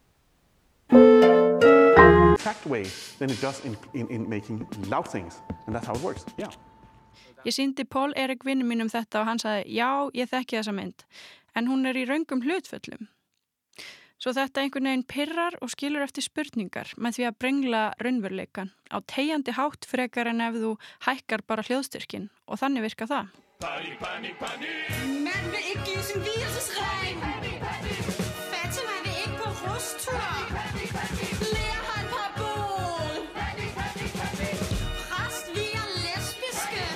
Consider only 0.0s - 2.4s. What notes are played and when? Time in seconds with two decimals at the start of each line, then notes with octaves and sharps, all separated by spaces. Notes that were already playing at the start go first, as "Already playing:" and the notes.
0.92 B3 A4 C5
1.22 F3 D5 F5
1.61 C#4 A#4 E5
1.97 D#2 F3 F4 G#4 C6 G6 A#6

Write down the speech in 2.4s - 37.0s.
fact way than it does in, in, in making loud things. And that's how it works, yeah. Ég síndi Pól Erik vinnu mínum þetta og hann saði já, ég þekki þessa mynd, en hún er í raungum hlutföllum. Svo þetta einhvern veginn pirrar og skilur eftir spurningar með því að brengla raunveruleikan á tegjandi hátt frekar en ef þú hækkar bara hljóðstyrkin og þannig virka það. Panik, panik, panik! Menn vil ekki! Fatima vil ikke på rustur! Lærer han på! Præst